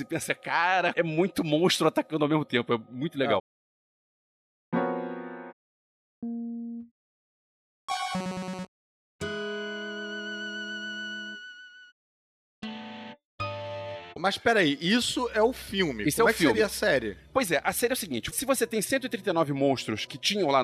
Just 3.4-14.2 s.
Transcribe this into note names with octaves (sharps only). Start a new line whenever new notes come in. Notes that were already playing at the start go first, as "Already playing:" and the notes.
F3 B3 C4 F#4 A#4 C#5
A#3
F#5 G5 C#6
F#3
G#3 E4 F#6
A3 B3 D4
G#2 F4 A4 D5 D#6